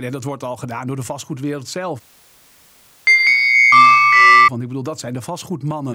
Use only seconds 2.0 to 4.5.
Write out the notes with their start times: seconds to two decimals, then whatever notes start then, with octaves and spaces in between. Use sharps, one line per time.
3.07 C7
3.27 C#7
3.72 D6
4.12 B6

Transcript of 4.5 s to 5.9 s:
Want ik bedoel, dat zijn de vastgoedmannen.